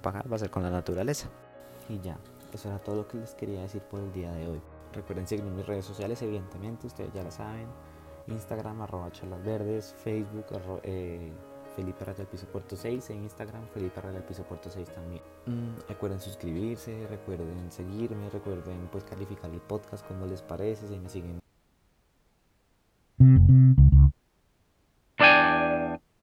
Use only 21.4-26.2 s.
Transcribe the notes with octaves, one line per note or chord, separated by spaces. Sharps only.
C3
F1
C3
C#2
C#2
E2 D4 D5 D#5 G5 G#5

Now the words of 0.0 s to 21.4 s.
pagar va a ser con la naturaleza. Y ya, eso era todo lo que les quería decir por el día de hoy. Recuerden seguirme en mis redes sociales, evidentemente, ustedes ya lo saben. Instagram arroba charlas verdes, Facebook eh, Felipe Raya del Piso Puerto 6 e Instagram Felipe Raya del Piso Puerto 6 también. Mm, recuerden suscribirse, recuerden seguirme, recuerden pues calificar el podcast como les parece, si me siguen